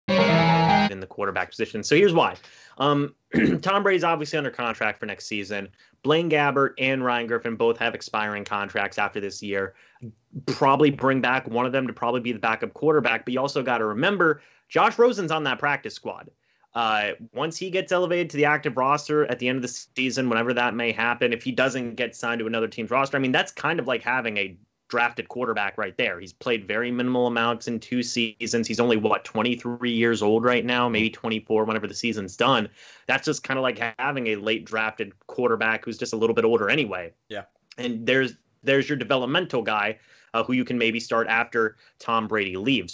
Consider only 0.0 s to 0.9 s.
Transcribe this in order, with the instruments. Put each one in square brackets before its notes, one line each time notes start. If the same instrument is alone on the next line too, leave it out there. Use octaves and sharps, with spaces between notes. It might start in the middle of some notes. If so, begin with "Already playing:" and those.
[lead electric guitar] G3 [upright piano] C#5
[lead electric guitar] G#3 [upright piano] A#4
[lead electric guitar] E3 [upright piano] E5
[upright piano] G#5
A#5
G#5
[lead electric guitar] G#3 [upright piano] G5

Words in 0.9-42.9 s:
in the quarterback position. So here's why. Um, Tom Brady's obviously under contract for next season. Blaine Gabbert and Ryan Griffin both have expiring contracts after this year. Probably bring back one of them to probably be the backup quarterback, but you also got to remember Josh Rosen's on that practice squad. Uh, once he gets elevated to the active roster at the end of the season, whenever that may happen, if he doesn't get signed to another team's roster, I mean, that's kind of like having a drafted quarterback right there. He's played very minimal amounts in two seasons. He's only what 23 years old right now, maybe 24 whenever the season's done. That's just kind of like having a late drafted quarterback who's just a little bit older anyway. Yeah. And there's there's your developmental guy uh, who you can maybe start after Tom Brady leaves.